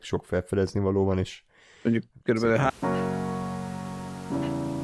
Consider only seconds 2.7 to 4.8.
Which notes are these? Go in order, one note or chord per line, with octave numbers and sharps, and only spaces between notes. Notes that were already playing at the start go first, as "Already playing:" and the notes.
F#2 C#3 F#3 A#3 C#4
E2 C#3 G3